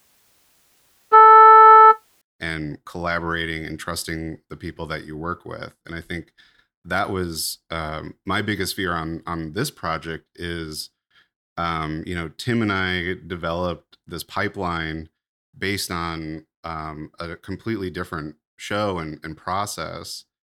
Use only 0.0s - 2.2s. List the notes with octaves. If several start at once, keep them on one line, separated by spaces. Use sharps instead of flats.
A4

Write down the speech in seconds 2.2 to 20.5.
and collaborating and trusting the people that you work with. And i think that was um, my biggest fear on on this project is um, you know tim and i developed this pipeline based on um, a completely different show and, and process.